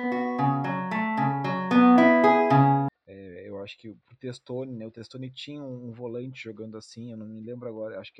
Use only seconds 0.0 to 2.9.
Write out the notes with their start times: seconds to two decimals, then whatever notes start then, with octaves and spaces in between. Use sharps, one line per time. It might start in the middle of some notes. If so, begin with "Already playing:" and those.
Already playing: B3
0.12 F#4
0.39 C#3
0.64 F#3
0.91 A3
1.17 C#3
1.44 F#3
1.71 B3
1.98 E4
2.24 G#4
2.50 C#3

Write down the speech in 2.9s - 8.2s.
É, eu acho que o Testoni, né? O Testoni tinha um, um, volante jogando assim, eu não me lembro agora, acho que